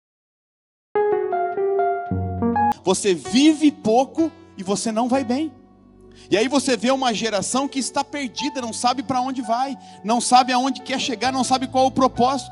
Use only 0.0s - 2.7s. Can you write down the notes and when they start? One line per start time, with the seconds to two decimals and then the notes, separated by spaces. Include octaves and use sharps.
0.95 G#4
1.12 F#4
1.32 F5
1.57 G4
1.79 F5
2.11 F#2
2.42 A#3
2.56 G#5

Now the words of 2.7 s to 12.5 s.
você vive pouco e você não vai bem. E aí você vê uma geração que está perdida, não sabe para onde vai, não sabe aonde quer chegar, não sabe qual é o propósito